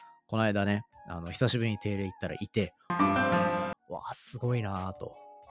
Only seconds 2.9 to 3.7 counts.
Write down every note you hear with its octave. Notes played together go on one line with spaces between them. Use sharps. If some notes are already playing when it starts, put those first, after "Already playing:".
Already playing: F3 C6
G2 D6
C4 G6
F3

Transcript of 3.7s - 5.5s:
わあ、すごいなぁと